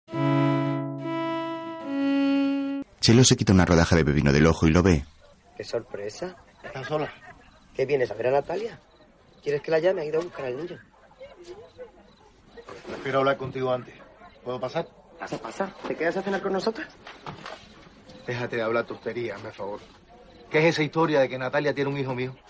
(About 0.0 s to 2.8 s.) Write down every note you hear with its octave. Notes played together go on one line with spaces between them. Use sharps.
C#3 E4
E4
C#4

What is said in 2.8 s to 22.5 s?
Chelo se quita una rodaja de pepino del ojo y lo ve. ¡Qué sorpresa! ¿Estás sola? ¿Qué vienes a ver a Natalia? ¿Quieres que la llame? Ha ido a buscar al niño. Prefiero hablar contigo antes. ¿Puedo pasar? Pasa, pasa. ¿Te quedas a cenar con nosotras? Déjate de hablar tonterías, me favor. ¿Qué es esa historia de que Natalia tiene un hijo mío?